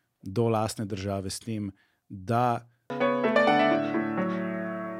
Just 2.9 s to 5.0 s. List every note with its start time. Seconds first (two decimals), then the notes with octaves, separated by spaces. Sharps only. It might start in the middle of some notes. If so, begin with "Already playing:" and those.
Already playing: C#3 B3
3.00 B3 C#5
3.24 A3 E5
3.36 D5
3.47 D3 F#5
3.59 E5
3.71 A2
3.94 A2
4.17 F#3